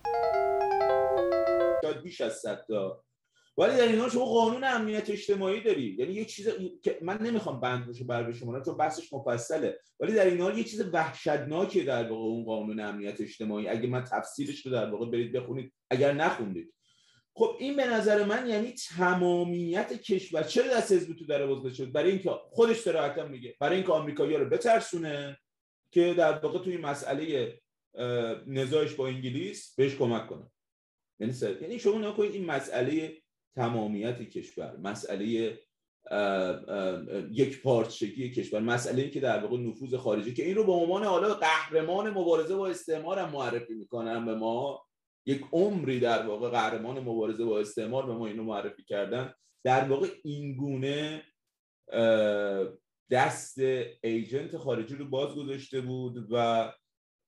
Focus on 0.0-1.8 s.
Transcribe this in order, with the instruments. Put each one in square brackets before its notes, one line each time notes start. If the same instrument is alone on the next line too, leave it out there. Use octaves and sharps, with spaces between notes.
[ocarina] A#4 [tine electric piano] G#5
[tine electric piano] F5
E5
[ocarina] G4 [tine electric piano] F5
[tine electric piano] G#5
G5
E5
C5
[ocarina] G4
[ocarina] F4 [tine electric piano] C#5
[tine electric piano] E5
[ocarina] F4 [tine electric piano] E5
[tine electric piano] C5